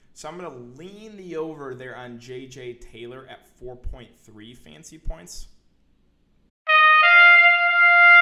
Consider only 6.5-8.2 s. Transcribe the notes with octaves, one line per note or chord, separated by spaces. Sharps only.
D#5
F5
F5
F5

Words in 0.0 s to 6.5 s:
So I'm going to lean the over there on JJ Taylor at 4.3 fancy points.